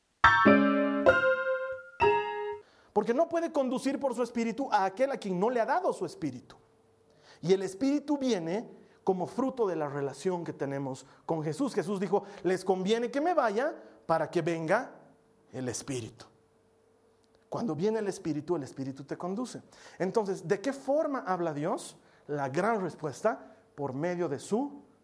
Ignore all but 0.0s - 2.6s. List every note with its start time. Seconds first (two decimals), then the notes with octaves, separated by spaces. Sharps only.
0.24 A#5 C#6 E6 G6 A6
0.45 G#3 C#4 D5 D7
1.06 C5 F6
2.00 G#4 A#5 E7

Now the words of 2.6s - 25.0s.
Porque no puede conducir por su espíritu a aquel a quien no le ha dado su espíritu. Y el espíritu viene como fruto de la relación que tenemos con Jesús. Jesús dijo, les conviene que me vaya para que venga el espíritu. Cuando viene el espíritu, el espíritu te conduce. Entonces, ¿de qué forma habla Dios? La gran respuesta, por medio de su